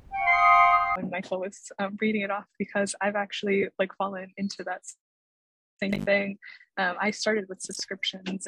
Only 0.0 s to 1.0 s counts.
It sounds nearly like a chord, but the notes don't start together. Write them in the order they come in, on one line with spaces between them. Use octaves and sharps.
G5 C#6 F5 C6 D#6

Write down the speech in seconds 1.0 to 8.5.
when Michael was um, reading it off because I've actually like fallen into that same thing. Um, I started with subscriptions